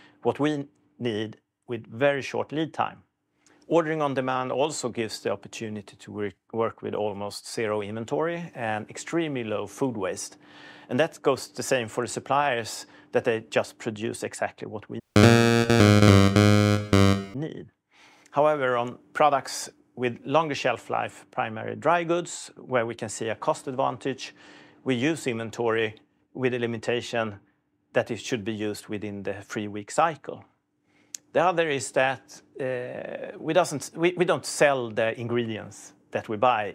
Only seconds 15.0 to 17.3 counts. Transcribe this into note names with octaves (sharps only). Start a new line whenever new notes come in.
G#2
A#2
A#2
G#2
G#2
G2
G#2
G2